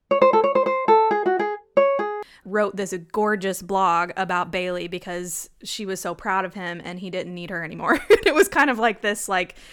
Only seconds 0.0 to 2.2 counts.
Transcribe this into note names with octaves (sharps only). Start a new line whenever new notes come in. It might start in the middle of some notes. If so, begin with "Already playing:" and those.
C#5
C5
A4
C#5
C5
C5
A4
G#4
F#4
G#4
C#5
G#4